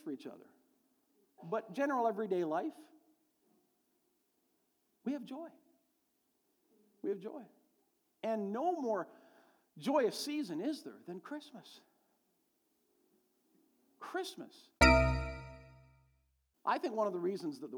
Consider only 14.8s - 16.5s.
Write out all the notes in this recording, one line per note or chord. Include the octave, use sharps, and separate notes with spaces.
C2 A#4 E5 D#6 D7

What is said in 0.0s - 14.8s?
for each other. But general everyday life, we have joy. We have joy. And no more joyous season is there than Christmas? Christmas.